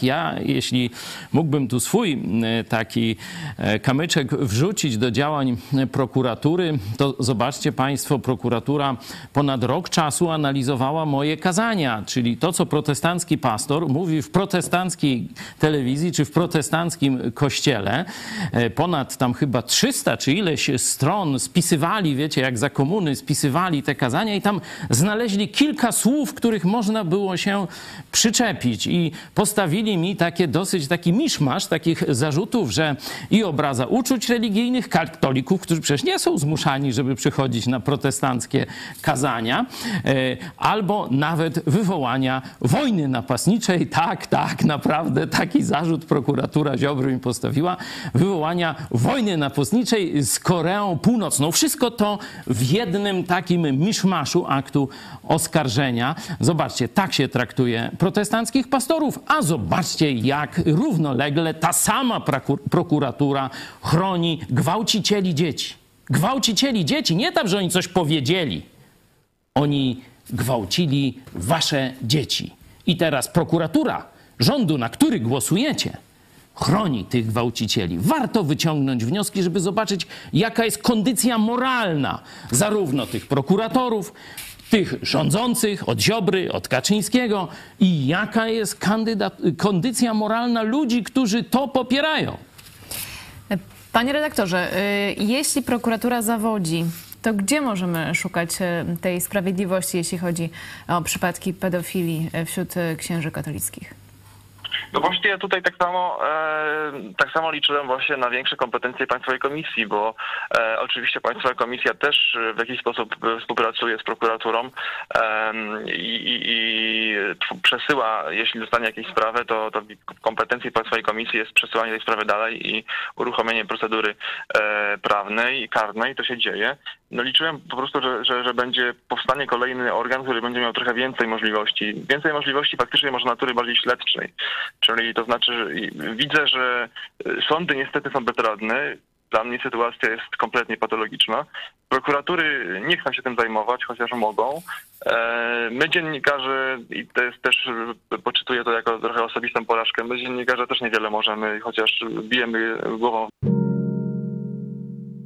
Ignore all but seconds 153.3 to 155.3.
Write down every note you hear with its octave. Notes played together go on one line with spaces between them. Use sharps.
C#3 F3 F#3 G#3 A#4